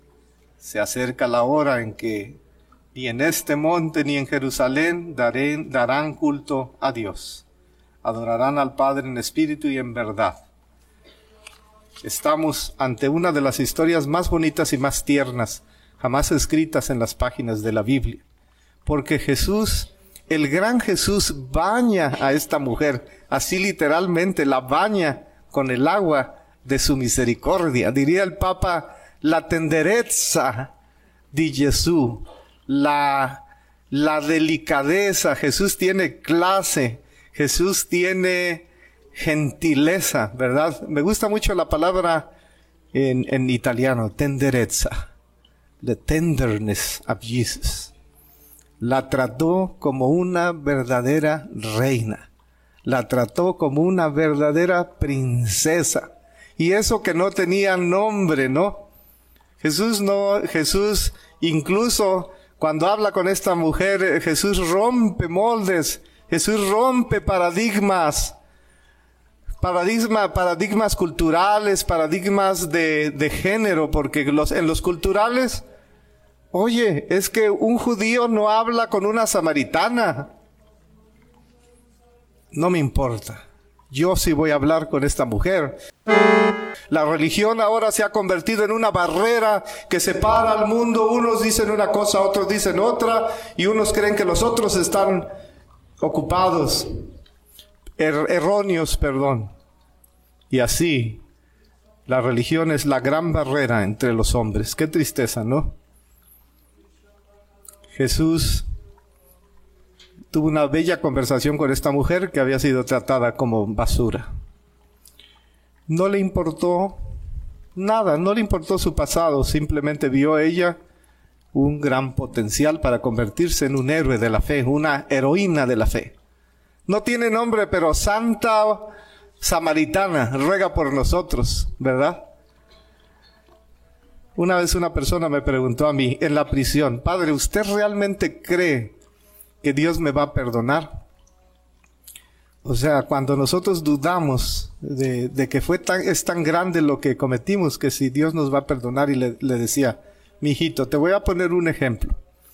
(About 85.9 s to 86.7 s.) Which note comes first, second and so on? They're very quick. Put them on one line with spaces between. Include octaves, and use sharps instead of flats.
A3 G#4 G3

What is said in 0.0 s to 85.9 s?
Se acerca la hora en que ni en este monte ni en Jerusalén darán culto a Dios. Adorarán al Padre en espíritu y en verdad. Estamos ante una de las historias más bonitas y más tiernas jamás escritas en las páginas de la Biblia. Porque Jesús, el gran Jesús, baña a esta mujer, así literalmente la baña con el agua de su misericordia. Diría el Papa, la tendereza de Jesús, la, la delicadeza. Jesús tiene clase, Jesús tiene gentileza, ¿verdad? Me gusta mucho la palabra en, en italiano, tenderezza the tenderness of Jesus. La trató como una verdadera reina. La trató como una verdadera princesa. Y eso que no tenía nombre, ¿no? Jesús no, Jesús incluso cuando habla con esta mujer, Jesús rompe moldes, Jesús rompe paradigmas, paradigma, paradigmas culturales, paradigmas de, de género, porque los, en los culturales, oye, es que un judío no habla con una samaritana. No me importa. Yo sí voy a hablar con esta mujer.